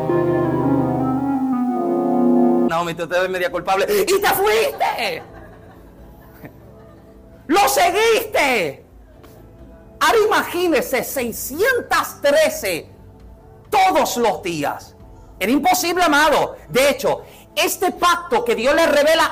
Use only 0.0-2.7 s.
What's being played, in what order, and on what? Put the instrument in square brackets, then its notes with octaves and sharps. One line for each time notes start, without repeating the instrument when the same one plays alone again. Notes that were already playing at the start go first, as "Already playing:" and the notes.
Already playing: [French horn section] E2 C3 D#3
[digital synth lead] F4
F4
E4
C#4
B3
C4
C#4
C4
B3
[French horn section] C#3 F3 A3 C#4 F4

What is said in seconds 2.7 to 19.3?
Naomi, te ves media culpable. Y te fuiste. Lo seguiste. Ahora imagínese 613 todos los días. Era imposible, amado. De hecho, este pacto que Dios le revela